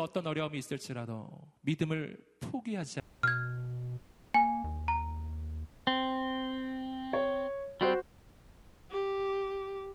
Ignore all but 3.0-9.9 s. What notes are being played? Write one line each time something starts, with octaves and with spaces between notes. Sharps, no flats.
B2 F6 G#6
A#3 G#5
D#2
A#5
C4
C#5
G3 C4 F#4 C5
G4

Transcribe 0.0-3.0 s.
어떤 어려움이 있을지라도 믿음을 포기하지